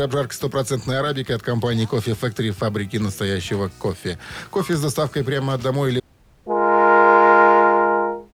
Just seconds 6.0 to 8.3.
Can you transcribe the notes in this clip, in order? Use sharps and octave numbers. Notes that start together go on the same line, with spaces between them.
G#3 F4 A#4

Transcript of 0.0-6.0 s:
обжарки стопроцентной арабики от компании Coffee Factory фабрики настоящего кофе. Кофе с доставкой прямо домой или